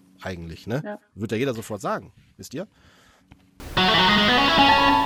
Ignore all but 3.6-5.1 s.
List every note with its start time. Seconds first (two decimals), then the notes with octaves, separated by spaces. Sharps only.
3.78 F#3
3.88 A3
3.94 E3
3.98 F#3
4.08 G#3
4.18 G#3
4.28 B3
4.38 C#4
4.48 E4
4.58 C#4 G#5
4.68 A5
4.78 B5
4.88 A5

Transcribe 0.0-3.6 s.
eigentlich, ne? Ja. Wird ja jeder sofort sagen, wisst ihr?